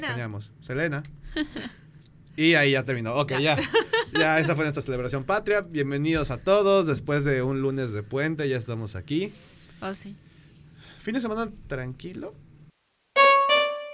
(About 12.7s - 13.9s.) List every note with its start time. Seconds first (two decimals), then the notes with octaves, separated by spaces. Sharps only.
13.16 C#5
13.49 D5